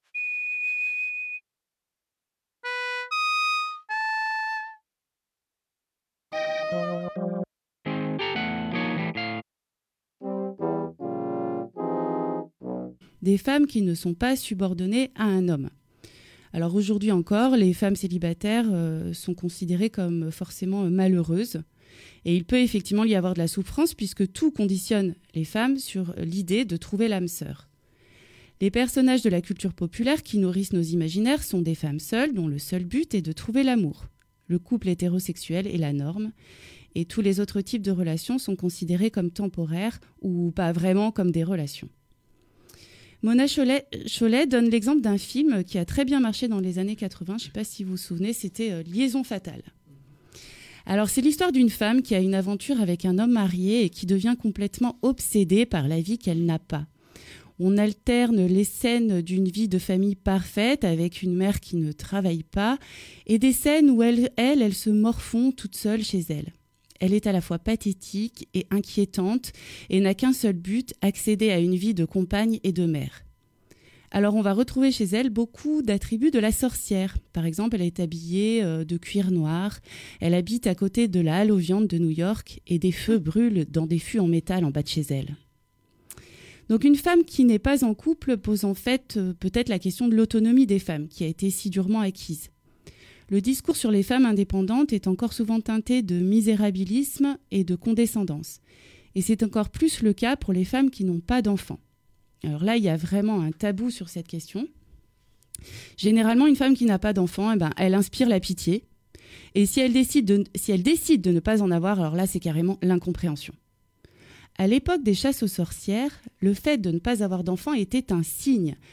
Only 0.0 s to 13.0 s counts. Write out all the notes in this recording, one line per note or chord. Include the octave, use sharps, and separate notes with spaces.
D#7
B4
D#6
A5
D#5 G5 A#6
F3
F3 G3
D#3 G#3 C4
G4 A4 A#5
E2 A3 F#5
F3 A#3 D#4 C#5
E3 G3 A3
A2 F5
G3 C4
E2 G3
A#2 C#3 F3 G3 C#4 F4
E3 F3 C4 D#4 G4 G#4
B1